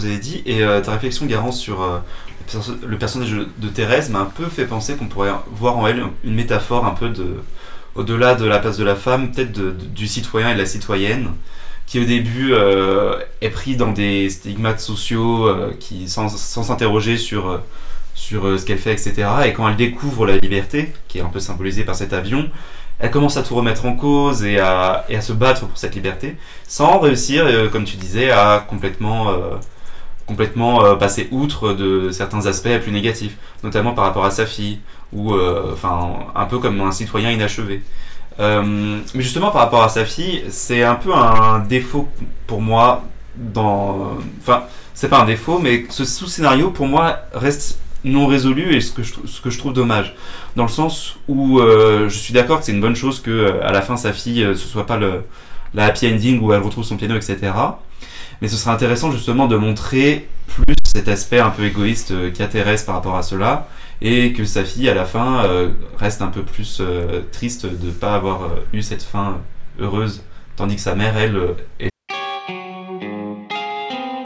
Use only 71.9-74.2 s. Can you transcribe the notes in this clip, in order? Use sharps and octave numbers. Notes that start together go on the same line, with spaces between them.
G4 C#5
F#3
G#2
G#4 F5
B3 C4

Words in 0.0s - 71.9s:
avez dit et euh, ta réflexion Garance sur euh, le, perso- le personnage de, Thérèse m'a un peu fait penser qu'on pourrait voir en elle une métaphore un peu de au-delà de la place de la femme, peut-être du citoyen et de la citoyenne qui au début euh, est pris dans des stigmates sociaux qui sans s'interroger sur sur ce qu'elle fait etc et quand elle découvre la liberté qui est un peu symbolisée par cet avion elle commence à tout remettre en cause et à, et à se battre pour cette liberté sans réussir, euh, comme tu disais, à complètement, euh, complètement euh, passer outre de certains aspects plus négatifs, notamment par rapport à sa fille, ou enfin un peu comme un citoyen inachevé. Mais justement par rapport à sa fille, c'est un peu un défaut pour moi dans, enfin c'est pas un défaut, mais ce sous-scénario pour moi reste non résolu et ce que je, trouve dommage. Dans le sens où euh, je suis d'accord que c'est une bonne chose que euh, à la fin sa fille euh, ce soit pas le la happy ending où elle retrouve son piano etc mais ce serait intéressant justement de montrer plus cet aspect un peu égoïste euh, qu'a Thérèse par rapport à cela et que sa fille à la fin euh, reste un peu plus triste de pas avoir eu cette fin heureuse tandis que sa mère elle est